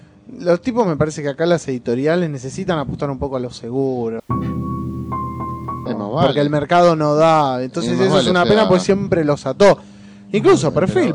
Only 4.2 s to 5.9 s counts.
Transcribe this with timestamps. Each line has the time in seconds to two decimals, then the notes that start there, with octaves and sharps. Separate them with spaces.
4.29 E1 E2 C3 E3 G3 C#6
5.12 C6
5.40 C6
5.68 C#6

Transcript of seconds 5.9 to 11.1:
Vale. Porque el mercado no da. Entonces Es eso es una pena porque siempre los ató. Incluso Pero- Perfil.